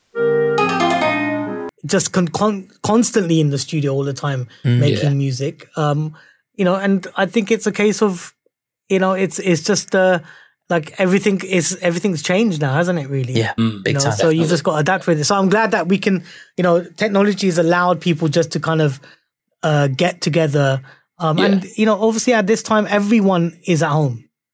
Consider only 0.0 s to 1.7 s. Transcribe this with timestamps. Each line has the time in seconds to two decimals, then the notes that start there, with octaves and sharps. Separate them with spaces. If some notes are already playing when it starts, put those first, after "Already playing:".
0.15 D3 G#3 C4 G4 A#4
0.58 G#2 F3 C4 G#4
0.69 G4
0.80 F4
0.90 F4
1.01 A#2 G#3 D4 D#4
1.44 G3 C4 F4 G#4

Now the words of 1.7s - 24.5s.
just con- con- constantly in the studio all the time making Yeah. music. Um, you know, and I think it's a case of, you know, it's it's just uh, like everything is everything's changed now, hasn't it? Really? Yeah, Mm. big you know, time. so you've just got to adapt with it. So I'm glad that we can, you know, technology has allowed people just to kind of uh, get together. Um, And, you know, obviously at this time, everyone is at home.